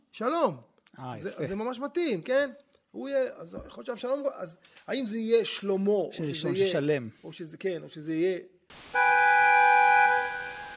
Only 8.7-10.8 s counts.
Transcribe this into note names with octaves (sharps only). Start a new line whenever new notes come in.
B4 G5 G#5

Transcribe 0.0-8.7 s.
שלום. אה, יפה. זה ממש מתאים, כן? הוא יהיה, אז יכול להיות שאבשלום, אז האם זה יהיה שלמה, או שזה שם יהיה, שלם. או שזה, כן, או שזה יהיה